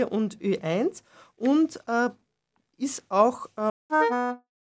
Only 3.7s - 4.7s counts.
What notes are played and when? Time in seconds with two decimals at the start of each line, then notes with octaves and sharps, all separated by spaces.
3.92 D#4
4.01 A#4
4.10 B3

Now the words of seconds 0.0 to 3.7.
und Ö1 und äh, ist auch äh,